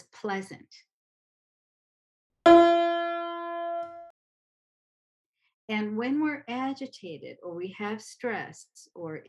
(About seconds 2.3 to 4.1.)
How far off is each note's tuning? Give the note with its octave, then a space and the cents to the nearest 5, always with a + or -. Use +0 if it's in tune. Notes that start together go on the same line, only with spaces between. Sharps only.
F4 -45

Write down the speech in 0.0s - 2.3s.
pleasant.